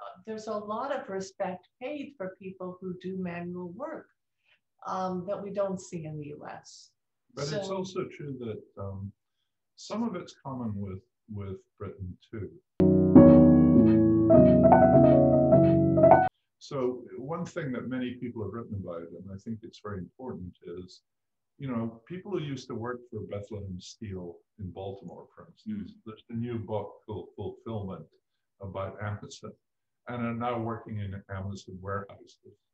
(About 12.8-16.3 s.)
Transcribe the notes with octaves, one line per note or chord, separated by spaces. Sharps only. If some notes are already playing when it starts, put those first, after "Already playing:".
Already playing: F#2 D#3 F#3
E2 D#3 F#3 C#5
A2 E3
E5
E2 C#3 F#3 D#5
E5
F#5
E5
E2 C#3 E3 E5
D#5
C#5
D#5
F#2 C#3 E3 E5
D#5
E5
F#5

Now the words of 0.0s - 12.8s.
there's a lot of respect paid for people who do manual work um, that we don't see in the U.S. But so, it's also true that um, some of it's common with with Britain too.